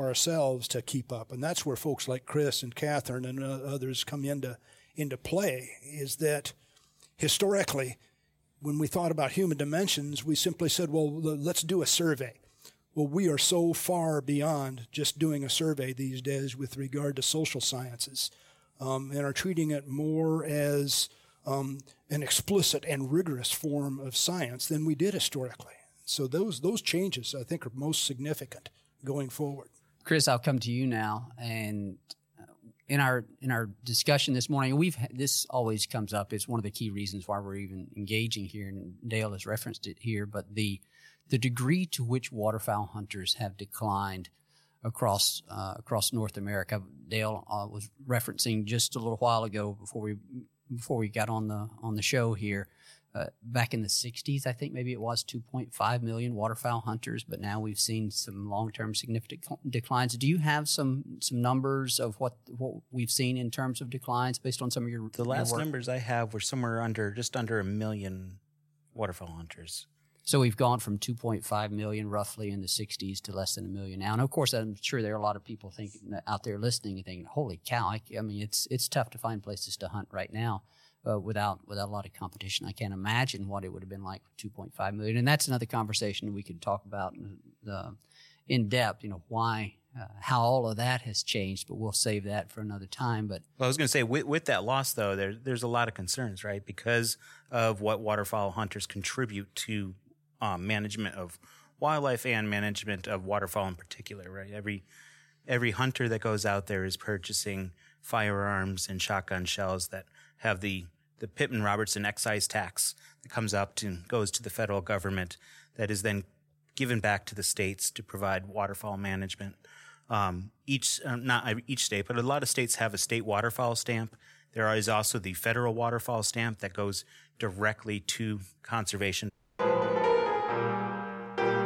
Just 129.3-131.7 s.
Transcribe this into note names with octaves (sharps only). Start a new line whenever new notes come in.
A2 F3 G#3 B4
B4
A4
A#4
G#4
A#2 G3
A#2 G3 G4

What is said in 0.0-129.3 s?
ourselves to keep up. And that's where folks like Chris and Katherine and uh, others come into into play is that historically, when we thought about human dimensions, we simply said, well, let's do a survey. Well, we are so far beyond just doing a survey these days with regard to social sciences um, and are treating it more as um, an explicit and rigorous form of science than we did historically. So those, those changes, I think, are most significant going forward. Chris, I'll come to you now. And in our in our discussion this morning, we've this always comes up. It's one of the key reasons why we're even engaging here, and Dale has referenced it here. But the the degree to which waterfowl hunters have declined across uh, across North America. Dale uh, was referencing just a little while ago before we before we got on the on the show here. Uh, back in the 60s, I think maybe it was 2.5 million waterfowl hunters, but now we've seen some long-term significant declines. Do you have some some numbers of what what we've seen in terms of declines based on some of your the last your numbers I have were somewhere under just under a million waterfowl hunters. So we've gone from 2.5 million roughly in the 60s to less than a million now. And of course, I'm sure there are a lot of people thinking out there listening and thinking, "Holy cow!" I, I mean, it's it's tough to find places to hunt right now uh, without without a lot of competition. I can't imagine what it would have been like for 2.5 million. And that's another conversation we could talk about in, uh, in depth. You know why. Uh, how all of that has changed, but we'll save that for another time. But well, I was going to say, with, with that loss, though, there, there's a lot of concerns, right? Because of what waterfowl hunters contribute to um, management of wildlife and management of waterfowl in particular, right? Every every hunter that goes out there is purchasing firearms and shotgun shells that have the the Pittman Robertson excise tax that comes up to goes to the federal government that is then given back to the states to provide waterfowl management. Um, each uh, not each state, but a lot of states have a state waterfowl stamp. There is also the federal waterfowl stamp that goes directly to conservation